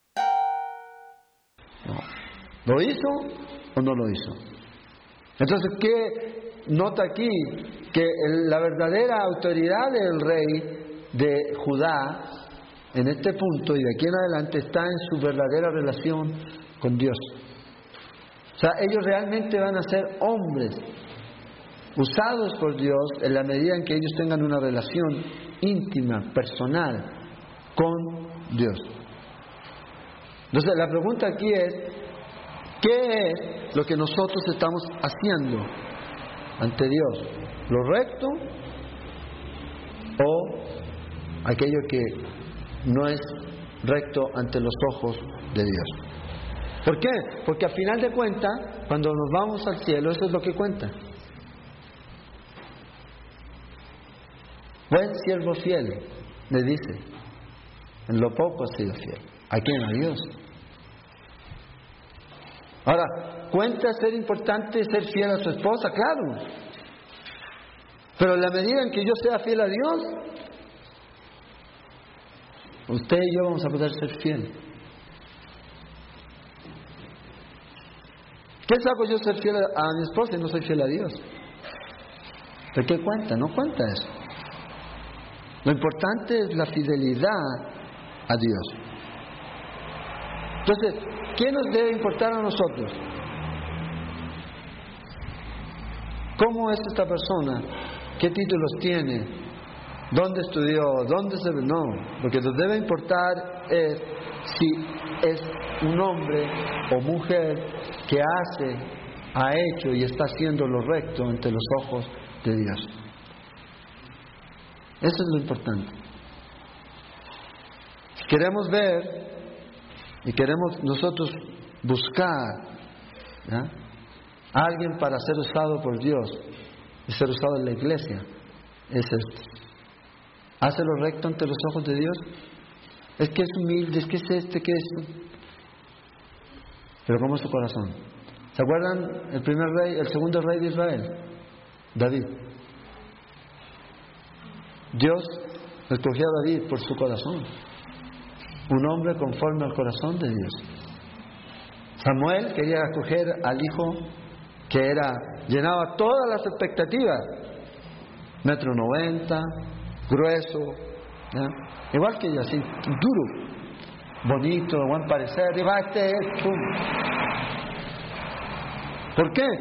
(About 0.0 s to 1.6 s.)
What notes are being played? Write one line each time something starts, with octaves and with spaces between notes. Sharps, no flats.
A#4 F#5 G5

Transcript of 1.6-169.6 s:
¿Lo hizo o no lo hizo? Entonces, ¿qué nota aquí? Que la verdadera autoridad del rey de Judá en este punto y de aquí en adelante está en su verdadera relación con Dios. O sea, ellos realmente van a ser hombres usados por Dios en la medida en que ellos tengan una relación íntima, personal con Dios. Entonces la pregunta aquí es, ¿qué es lo que nosotros estamos haciendo ante Dios? ¿Lo recto o aquello que no es recto ante los ojos de Dios? ¿Por qué? Porque a final de cuentas, cuando nos vamos al cielo, eso es lo que cuenta. Buen siervo fiel, le dice, en lo poco has sido fiel. ¿A quién? A Dios. Ahora, ¿cuenta ser importante ser fiel a su esposa? Claro. Pero en la medida en que yo sea fiel a Dios, usted y yo vamos a poder ser fieles. ¿Qué saco yo ser fiel a mi esposa y no soy fiel a Dios? ¿De qué cuenta? No cuenta eso. Lo importante es la fidelidad a Dios. Entonces, ¿qué nos debe importar a nosotros? ¿Cómo es esta persona? ¿Qué títulos tiene? ¿Dónde estudió? ¿Dónde se.? No, lo que nos debe importar es si es un hombre o mujer que hace, ha hecho y está haciendo lo recto ante los ojos de Dios. Eso es lo importante. Si queremos ver y queremos nosotros buscar a alguien para ser usado por Dios y ser usado en la iglesia, es esto. ¿Hace lo recto ante los ojos de Dios? Es que es humilde, es que es este, que es... Pero ¿cómo es su corazón? ¿Se acuerdan el primer rey, el segundo rey de Israel? David. Dios escogió a David por su corazón un hombre conforme al corazón de Dios. Samuel quería escoger al hijo que era llenaba todas las expectativas, metro noventa, grueso, igual que ella, así duro, bonito, buen parecer, y va este pum. ¿Por qué?